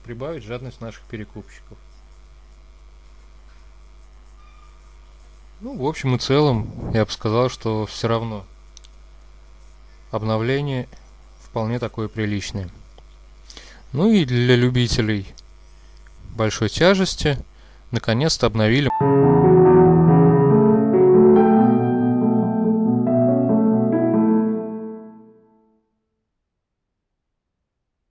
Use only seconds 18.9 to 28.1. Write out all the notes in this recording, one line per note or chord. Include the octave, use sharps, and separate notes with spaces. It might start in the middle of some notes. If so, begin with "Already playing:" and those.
Already playing: A5
C#3
E2
F#3
E2
E2
C#3
C#3
A3
C#3
F#3
A3
A3 G5
B2
B2
B2
A3
A3
A3
B2
B2 E5
C#4
A3
B2
E4
A3